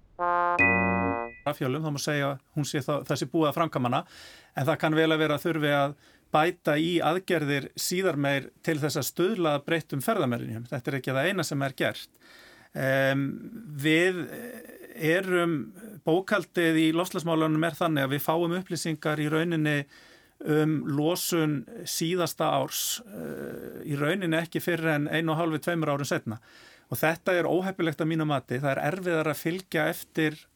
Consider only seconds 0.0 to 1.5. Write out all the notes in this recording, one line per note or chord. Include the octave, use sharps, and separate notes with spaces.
F3
F#2 A#2 B6 D#7